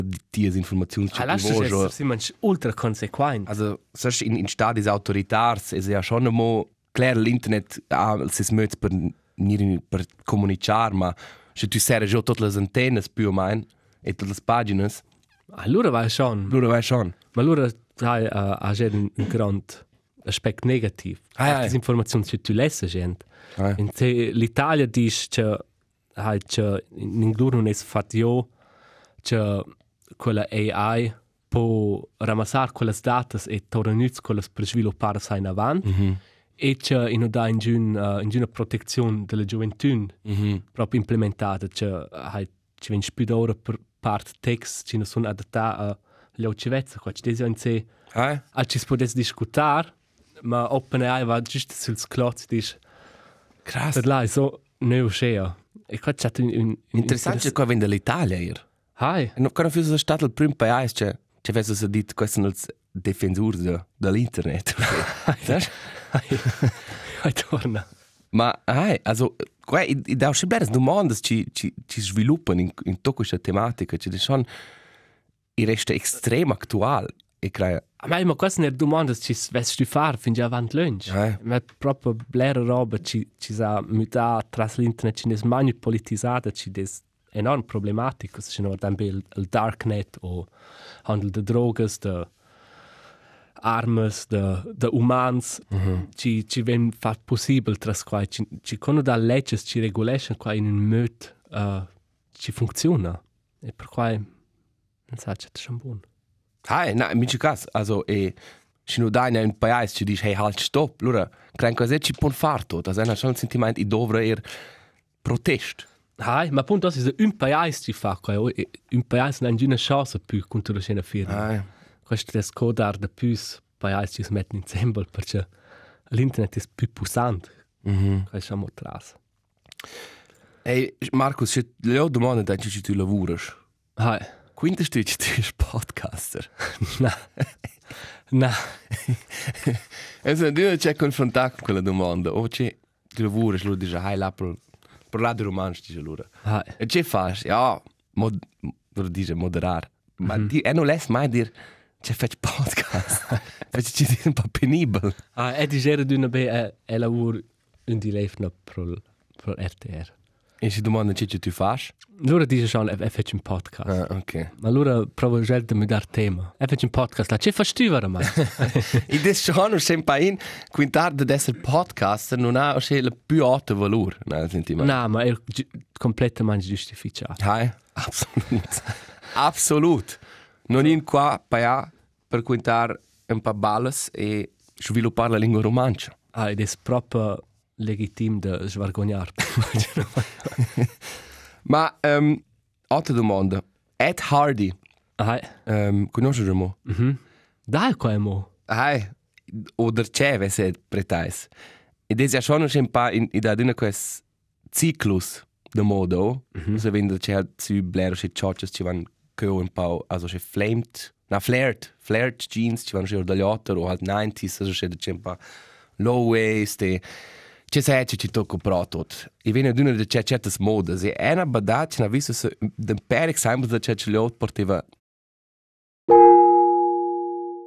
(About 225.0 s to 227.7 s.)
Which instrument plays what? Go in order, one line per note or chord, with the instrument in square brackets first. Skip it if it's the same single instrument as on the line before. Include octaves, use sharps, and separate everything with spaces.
[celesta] F4 A#4 G#5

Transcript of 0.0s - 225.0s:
di ties informazioni ci Ah, lasst es si manch ultra consequent. Also, sonst in, in Stadis autoritars ist ja schon einmal klar, l'internet ha il ses möts per, nir- per comunicar, ma se tu serre già tutte le antennes più o meno e tutte le pagine, Allora vai schon. allora vai schon. Ma allora sai a a un, un grand aspect negativ. Ah, ja. Queste informazioni che tu lessi gente. Ah. In se l'Italia dice che hai che in ingloro non è fatto io che quella AI può ramassare quelle date e tornare quelle per sviluppare sai in avanti. Mm -hmm. E che in da in giun uh, in giuna protezione della gioventù mm -hmm. proprio implementata che hai ci viene più d'ora per part text ci non sono adattati a le ocevezze qua ci desi in se Ah, a ci si potesse discutere ma OpenAI va giusto sul sclotz dice krass. là so ne uscea e qua c'è un, un Interessant, che qua vende l'Italia hier. Hai. E non quando fosse stato il primo paese, cioè, ci avesse detto questi sono i difensori de, dell'internet. Sai? Hai torna. Ma, ah, also, qua, i, i da schon belle domande ci, ci, ci sviluppano in, in tutta questa tematica, cioè, sono, i resta estrem attual. E credo, Ma ma questa è una domanda che ci svesti fare fin già avanti lunch. Eh. Ma proprio blera roba ci ci sa mutata tra l'internet ci è mani politizzata ci des enorm problematico se non dan il, il darknet o handel de drogas de armas de de umans mm -hmm. ci ci ven fat possibile tras qua ci ci cono da legges ci regulation qua in un möt uh, ci funziona e per qua non sa c'è schon buon ah, na, in minci caso, also, e, se non dai in un paese ci dici, hey, halt, stop, allora, credo che ci può fare tutto, das è schon un sentimento, i dovre er protest. Hai, ma appunto ist un paese ci fa qua un paese non ha una chance più contro la scena firma. Ah, Questo è scodar de più paese ci si mettono insieme perché l'internet è più pulsante. mm -hmm. Questo è molto tras. Hey, Markus, se le ho domande da ci tu lavori. Hai. Quinta stütz tu es podcaster. Na. Na. Also, du c'è confrontato con quella domanda. O c'è tu lavori, lo dici, hai là per parlare di romanzi, dice allora. E c'è fai? Ja, mod, lo dice moderare. Ma mm -hmm. di, e non lässt mai dir, c'è fai podcast. Perché ci dice un po' penibile. Ah, e di gera d'una be e, e lavoro un di lefna pro pro RTR. E domanda c'è tu fai? Allora dice schon e, fece un podcast. Ah, ok. Allora provo già di mi dar tema. E fece un podcast là. C'è fai tu ma? E adesso schon sempre in quintarda d'essere podcaster non ha il più alto valore, no, senti ma. Na, ma è completamente giustificato. Hai, absolut. absolut. Non in qua pa per quintar un po' balles e sviluppare la lingua romancia. Ah, ed è proprio legitim de svargognar. Ma um, altra domanda. Ed Hardy, ah, um, conosci mo? mhm. Dai qua mo. Hai, oder c'è se pretais. Ed è schon un po' in in da una quest ciclus de modo. Mm -hmm. Se vende c'è zu blero c'è churches ci van che un po' also c'è flamed, na flared, flared jeans ci van c'è dagli otto o halt 90s, also c'è un po' low waist e c'è se c'è ci tocco pro tot. E viene d'una de c'è certas modas e una badat c'è na visto se den per esempio da c'è c'è porteva